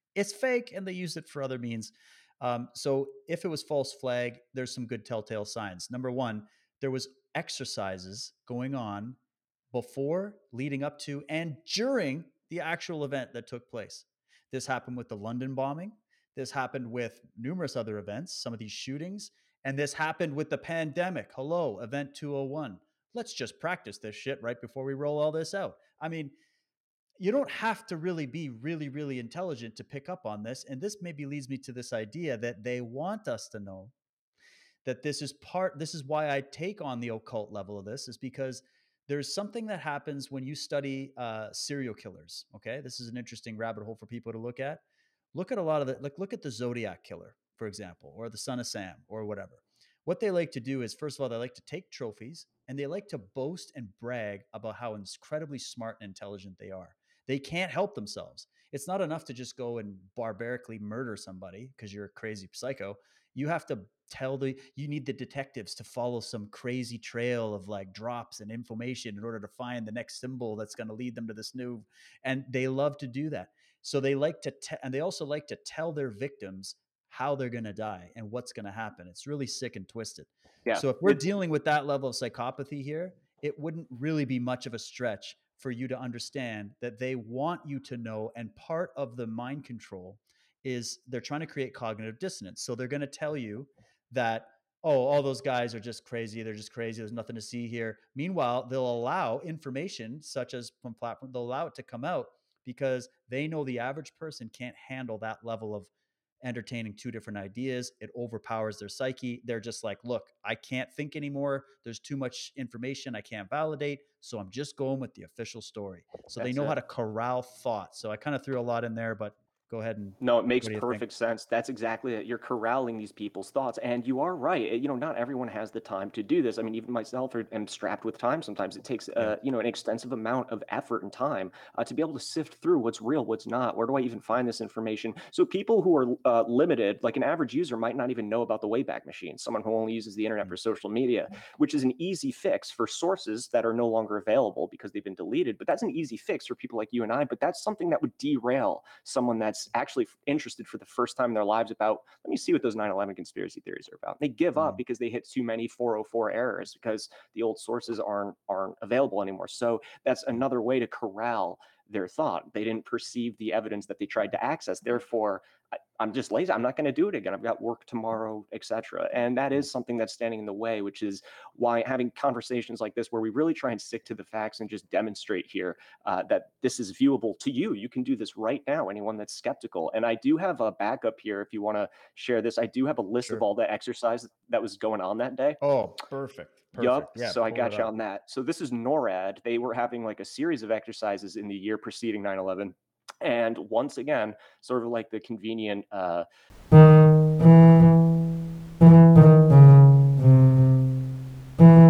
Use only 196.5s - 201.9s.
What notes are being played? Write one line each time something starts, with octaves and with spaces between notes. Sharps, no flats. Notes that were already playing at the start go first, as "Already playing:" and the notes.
D#3
E3
E3
D#3
C#3
C3
E3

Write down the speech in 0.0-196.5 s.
it's fake and they use it for other means. Um, so if it was false flag, there's some good telltale signs. Number one, there was exercises going on before, leading up to, and during the actual event that took place. This happened with the London bombing. This happened with numerous other events, some of these shootings, and this happened with the pandemic. Hello, Event 201. Let's just practice this shit right before we roll all this out. I mean, you don't have to really be really, really intelligent to pick up on this. And this maybe leads me to this idea that they want us to know that this is part, this is why I take on the occult level of this, is because there's something that happens when you study uh, serial killers. Okay. This is an interesting rabbit hole for people to look at. Look at a lot of the, like, look at the Zodiac killer, for example, or the son of Sam, or whatever. what they like to do is, first of all, they like to take trophies and they like to boast and brag about how incredibly smart and intelligent they are. They can't help themselves. It's not enough to just go and barbarically murder somebody because you're a crazy psycho. You have to tell the you need the detectives to follow some crazy trail of like drops and information in order to find the next symbol that's going to lead them to this new and they love to do that so they like to te- and they also like to tell their victims how they're going to die and what's going to happen it's really sick and twisted yeah. so if we're dealing with that level of psychopathy here it wouldn't really be much of a stretch for you to understand that they want you to know and part of the mind control is they're trying to create cognitive dissonance. So they're going to tell you that oh all those guys are just crazy. They're just crazy. There's nothing to see here. Meanwhile they'll allow information such as from platform they'll allow it to come out because they know the average person can't handle that level of entertaining two different ideas it overpowers their psyche they're just like look i can't think anymore there's too much information i can't validate so i'm just going with the official story so That's they know it. how to corral thought so i kind of threw a lot in there but go ahead and no it makes perfect sense. That's exactly it. You're corralling these people's thoughts and you are right. You know not everyone has the time to do this. I mean even myself am strapped with time sometimes. It takes uh, you know an extensive amount of effort and time uh, to be able to sift through what's real what's not. Where do i even find this information? So people who are uh, limited like an average user might not even know about the wayback machine someone who only uses the internet mm. for social media which is an easy fix for sources that are no longer available because they've been deleted. But that's an easy fix for people like you and i but that's something that would derail someone that's that's actually interested for the first time in their lives about, let me see what those 9 11 conspiracy theories are about. They give up mm-hmm. because they hit too many 404 errors because the old sources aren't, aren't available anymore. So that's another way to corral their thought. They didn't perceive the evidence that they tried to access. Therefore, I, am just lazy. I'm not going to do it again. I've got work tomorrow, etc. And that is something that's standing in the way, which is why having conversations like this, where we really try and stick to the facts and just demonstrate here uh, that this is viewable to you. You can do this right now. Anyone that's skeptical. And I do have a backup here if you want to share this. I do have a list sure. of all the exercise that was going on that day. Oh, perfect. perfect. Yup. Yeah, so I got you on that. So this is NORAD. They were having like a series of exercises in the year preceding 9 11 and once again, sort of like the convenient, uh,